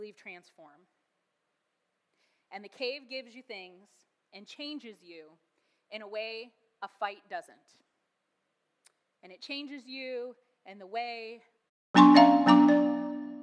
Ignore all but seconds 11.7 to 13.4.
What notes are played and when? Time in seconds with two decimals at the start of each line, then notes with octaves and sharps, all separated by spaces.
11.95 F#3 B3 D4 G#5 C6 C#6
12.14 C#4 D5 E5 F5 A#5
12.46 F#3 B3 D4 A#5 D6
12.69 D5